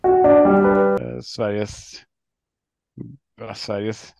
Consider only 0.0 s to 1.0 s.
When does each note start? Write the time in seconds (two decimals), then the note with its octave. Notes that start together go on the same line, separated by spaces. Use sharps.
0.04 F#4
0.24 D4
0.45 G3
0.64 B4